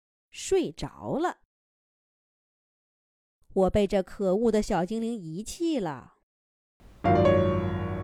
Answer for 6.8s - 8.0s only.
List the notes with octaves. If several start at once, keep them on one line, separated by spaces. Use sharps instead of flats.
G#1 F#2 F3 F5
D5
C#5